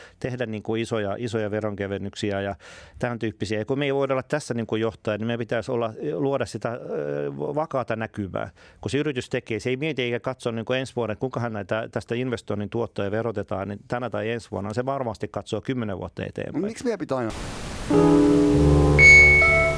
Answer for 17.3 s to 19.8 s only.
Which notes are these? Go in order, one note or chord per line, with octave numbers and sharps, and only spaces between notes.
E3 D4 G#4
D2
C#7
E5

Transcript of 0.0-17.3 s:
tehdä niin kuin isoja, isoja veronkevennyksiä ja tämän tyyppisiä. Ja kun me ei voida olla tässä niin kuin johtaja, niin meidän pitäisi olla, luoda sitä vakaata näkymää. Kun se yritys tekee, se ei mieti eikä katso niin kuin ensi vuoden, kuinka hän näitä tästä investoinnin tuottoja verotetaan niin tänä tai ensi vuonna. Se varmasti katsoo kymmenen vuotta eteenpäin. Miksi meidän pitää aina